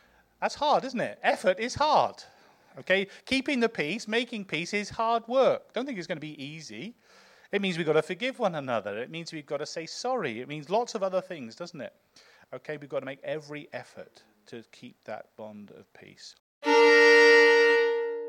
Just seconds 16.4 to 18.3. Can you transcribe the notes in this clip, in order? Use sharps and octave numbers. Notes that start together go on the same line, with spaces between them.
D4 A#4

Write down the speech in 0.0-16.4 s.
That's hard, isn't it? Effort is hard. Okay? Keeping the peace, making peace is hard work. Don't think it's going to be easy. It means we've got to forgive one another. It means we've got to say sorry. It means lots of other things, doesn't it? Okay, we've got to make every effort to keep that bond of peace.